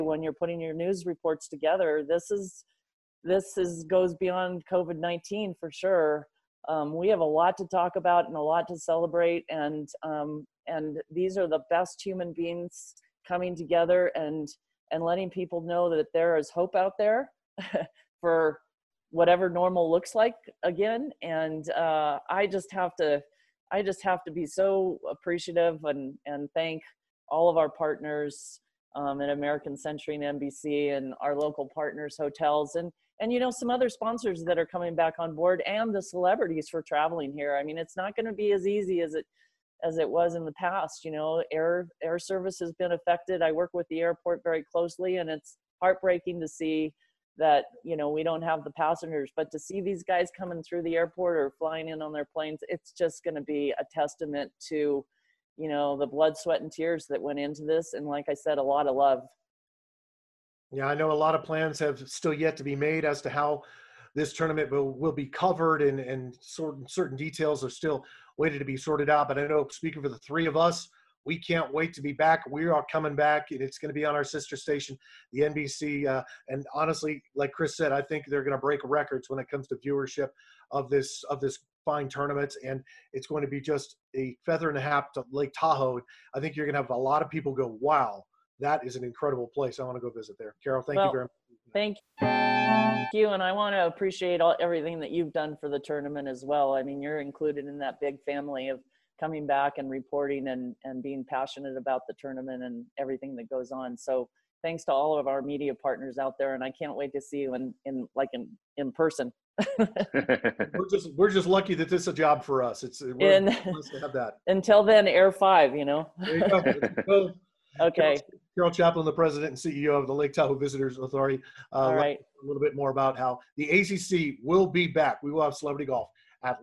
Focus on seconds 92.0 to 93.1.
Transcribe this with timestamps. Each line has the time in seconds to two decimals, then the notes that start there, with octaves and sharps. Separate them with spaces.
92.22 B2 G#3 C#4 G5 A5
92.63 A3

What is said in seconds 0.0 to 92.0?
when you're putting your news reports together this is this is goes beyond covid-19 for sure um, we have a lot to talk about and a lot to celebrate and um, and these are the best human beings coming together and and letting people know that there is hope out there for whatever normal looks like again. And uh, I just have to, I just have to be so appreciative and and thank all of our partners um, at American Century and NBC and our local partners, hotels, and and you know some other sponsors that are coming back on board, and the celebrities for traveling here. I mean, it's not going to be as easy as it as it was in the past. You know, air air service has been affected. I work with the airport very closely, and it's heartbreaking to see that you know we don't have the passengers but to see these guys coming through the airport or flying in on their planes it's just going to be a testament to you know the blood sweat and tears that went into this and like i said a lot of love yeah i know a lot of plans have still yet to be made as to how this tournament will, will be covered and and certain certain details are still waiting to be sorted out but i know speaking for the three of us we can't wait to be back. We are coming back, and it's going to be on our sister station, the NBC. Uh, and honestly, like Chris said, I think they're going to break records when it comes to viewership of this of this fine tournament, and it's going to be just a feather and a half to Lake Tahoe. I think you're going to have a lot of people go, "Wow, that is an incredible place. I want to go visit there." Carol, thank well, you very much. Thank